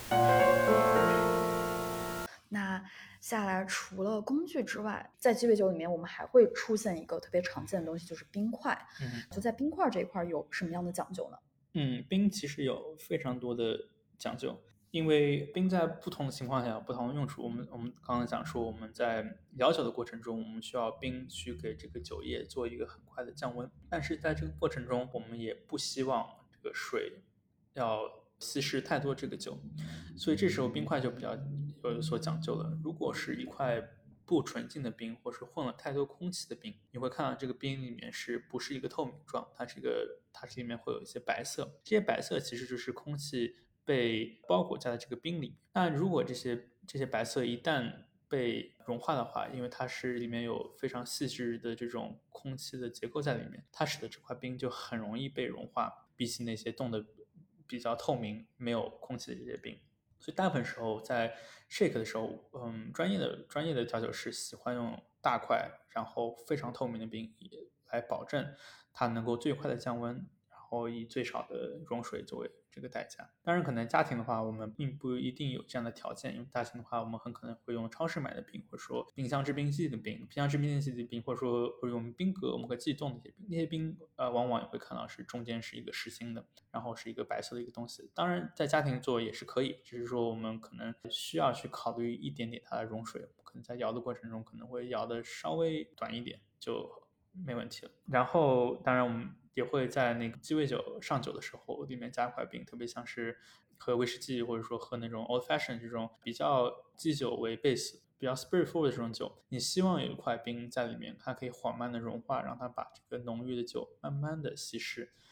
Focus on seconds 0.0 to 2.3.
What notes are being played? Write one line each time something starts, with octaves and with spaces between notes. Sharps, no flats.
A#2 F#5
C5
A#2 C#5
A3 C5
F3 A#4